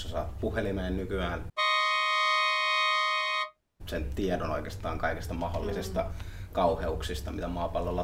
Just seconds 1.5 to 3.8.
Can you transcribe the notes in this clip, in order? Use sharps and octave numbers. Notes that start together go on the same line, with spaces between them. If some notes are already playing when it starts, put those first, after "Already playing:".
D#5 C6 C#6 D#6